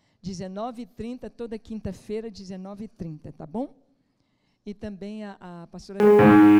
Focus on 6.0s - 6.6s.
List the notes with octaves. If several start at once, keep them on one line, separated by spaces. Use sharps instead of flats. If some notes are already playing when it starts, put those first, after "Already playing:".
Already playing: G#3
G#2